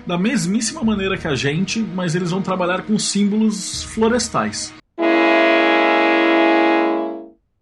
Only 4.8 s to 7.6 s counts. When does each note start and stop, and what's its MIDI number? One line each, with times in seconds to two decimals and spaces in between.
5.00 7.30 56
5.00 7.30 58
5.00 7.30 61
5.00 7.30 64